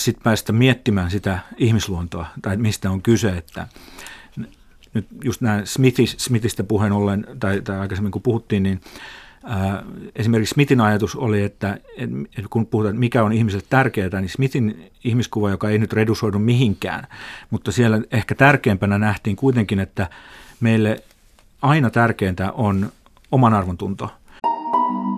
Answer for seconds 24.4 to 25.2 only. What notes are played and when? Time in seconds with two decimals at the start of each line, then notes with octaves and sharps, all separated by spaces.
24.44 D#4 A#5
24.67 B3
24.73 B5
24.89 G3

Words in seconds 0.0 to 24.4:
sitten päästä miettimään sitä ihmisluontoa, tai mistä on kyse, että nyt just nämä Smithis, Smithistä puheen ollen, tai, tai aikaisemmin kun puhuttiin, niin ää, esimerkiksi Smithin ajatus oli, että, että kun puhutaan, mikä on ihmiselle tärkeää, niin Smithin ihmiskuva, joka ei nyt redusoidu mihinkään, mutta siellä ehkä tärkeimpänä nähtiin kuitenkin, että meille aina tärkeintä on oman arvontunto,